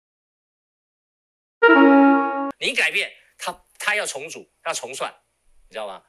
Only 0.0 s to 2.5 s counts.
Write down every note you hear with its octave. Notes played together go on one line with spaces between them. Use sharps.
A#4
E4
C#4